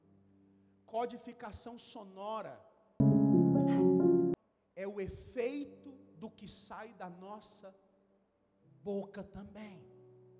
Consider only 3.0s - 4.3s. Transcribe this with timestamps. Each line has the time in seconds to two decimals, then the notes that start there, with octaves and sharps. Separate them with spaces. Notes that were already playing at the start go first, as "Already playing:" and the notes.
Already playing: C#3 G#3 A3
3.12 C#3
3.33 F3
3.55 C#4
3.77 F#3
4.00 F4